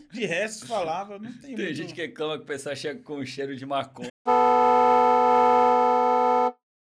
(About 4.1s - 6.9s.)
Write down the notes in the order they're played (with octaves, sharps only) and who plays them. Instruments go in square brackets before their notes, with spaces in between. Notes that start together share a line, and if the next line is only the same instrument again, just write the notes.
[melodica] B3 A4